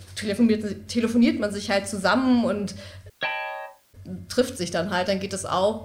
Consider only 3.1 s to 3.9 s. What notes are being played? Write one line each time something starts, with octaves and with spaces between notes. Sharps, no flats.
C#5 D#5 G5 A5 B5